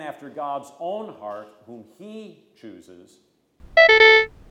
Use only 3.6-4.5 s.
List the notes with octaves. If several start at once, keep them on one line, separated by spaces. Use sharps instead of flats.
E5
A4
A4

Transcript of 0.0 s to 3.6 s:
after God's own heart, whom he chooses,